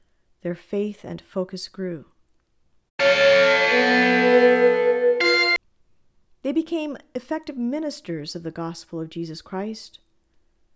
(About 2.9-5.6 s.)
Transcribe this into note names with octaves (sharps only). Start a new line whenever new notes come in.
A4 C#5 F5
B3 B4
F4 F5